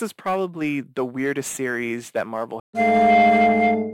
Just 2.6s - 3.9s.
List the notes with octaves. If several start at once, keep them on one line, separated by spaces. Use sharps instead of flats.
G#2 G#3 A3 F5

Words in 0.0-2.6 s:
is probably the weirdest series that marvel